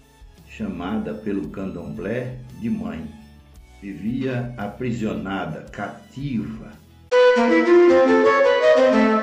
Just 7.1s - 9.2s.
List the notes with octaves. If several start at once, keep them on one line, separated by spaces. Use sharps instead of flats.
B4
A#3
E4
F4
C4
A4
C#5
B4
D#5
C4
A3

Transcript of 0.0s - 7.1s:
chamada pelo candomblé de mãe vivia aprisionada, cativa